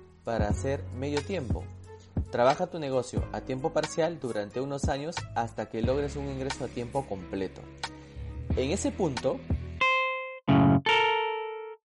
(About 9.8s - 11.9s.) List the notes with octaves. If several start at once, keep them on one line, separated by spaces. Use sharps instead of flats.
C5
F#2 A2 C#3
A4 A#4